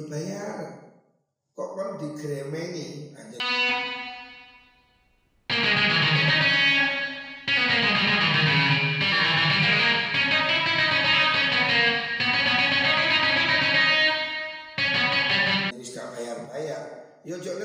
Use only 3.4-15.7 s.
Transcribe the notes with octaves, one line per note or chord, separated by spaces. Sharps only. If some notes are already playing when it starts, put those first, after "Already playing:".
Already playing: B3
A#3
G#3
G#3
E3
D#3
C#4
D#4
C#4
C#4
B3
A#3
G#3
G3
G#3
E3
D#3
C#3
G3
E3
D#3
E3
E3
G3
A#3
G#3
A#3
C#4
D#4
E4
E4
D#4
C#4
D#4
E4
D#4
C#4
B3
A#3
B3
C#4
B3
C#4
C#4
D#4
E4
D#4
C#4
E4
D#4
C#4
D#4
C#4
B3
C#4
G3
G3